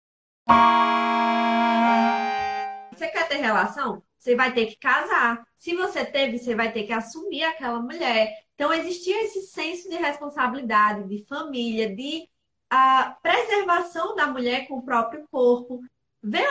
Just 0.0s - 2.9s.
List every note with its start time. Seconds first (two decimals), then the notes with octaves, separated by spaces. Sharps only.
0.49 A#3 E4 G#4 A#5 C#6 D6
1.83 G#3 G5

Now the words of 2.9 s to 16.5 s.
você quer ter relação? Você vai ter que casar. Se você teve, você vai ter que assumir aquela mulher. Então, existia esse senso de responsabilidade, de família, de a preservação da mulher com o próprio corpo. Veio